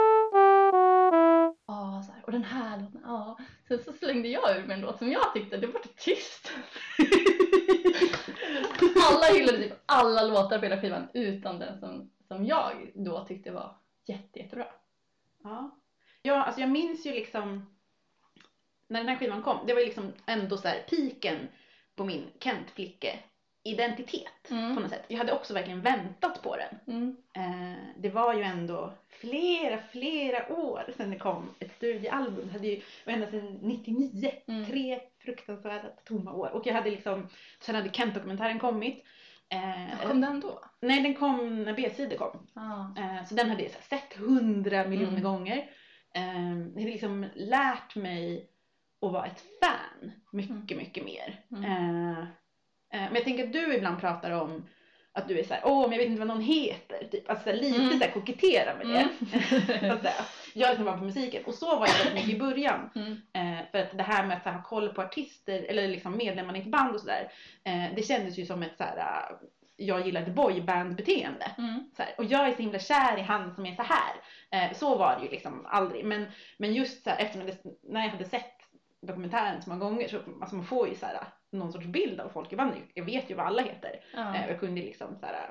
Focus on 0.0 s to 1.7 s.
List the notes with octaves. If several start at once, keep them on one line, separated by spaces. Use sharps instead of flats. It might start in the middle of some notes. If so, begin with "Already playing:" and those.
Already playing: A4
G4
F#4
E4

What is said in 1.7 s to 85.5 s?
ah, så här, och den här låten, ja. Sen så slängde jag ur mig en låt som jag tyckte, det var tyst. alla hyllade typ alla låtar på hela skivan utan den som, som jag då tyckte var jätte, jättebra. Ja. ja, alltså jag minns ju liksom när den här skivan kom, det var ju liksom ändå så här piken på min Kent-flicke identitet Mm. på något sätt. Jag hade också verkligen väntat på den. Mm. Eh, det var ju ändå flera, flera år sedan det kom ett studioalbum. Det hade ju ända sedan 99. Mm. Tre fruktansvärda tomma år. Och jag hade liksom, sen hade Kent-dokumentären kommit. Eh, Kom den då? Nej, den kom när B-sidor kom. Ah. Eh, så den hade jag sett hundra miljoner Mm. gånger. Eh, jag hade liksom lärt mig att vara ett fan mycket, mycket mer. Mm. Eh, eh, men jag tänker att du ibland pratar om att du är såhär, åh men jag vet inte vad någon heter. Typ. Alltså här, lite Mm. såhär kokettera med det. Mm. så. Jag som var på musiken. Och så var jag väldigt mycket i början. Mm. Eh, för att det här med att här, ha koll på artister eller liksom medlemmarna i ett band och sådär. Eh, det kändes ju som ett såhär, eh, jag gillar ett boyband beteende. Mm. Och jag är så himla kär i han som är så här. Eh, så var det ju liksom aldrig. Men, men just så här, efter det, när jag hade sett dokumentären så många gånger så alltså man får ju så här, någon sorts bild av folk i bandet. Jag vet ju vad alla heter. Ja. Eh, jag kunde liksom så här,